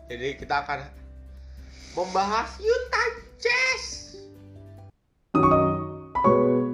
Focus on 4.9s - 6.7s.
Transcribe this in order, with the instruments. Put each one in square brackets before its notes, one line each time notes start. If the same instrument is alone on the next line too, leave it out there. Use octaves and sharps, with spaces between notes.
[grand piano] F#2 D#3 F#3 D#6
C#6
D#5 D#6
B5
B2 G#3 B3 C#5 C#6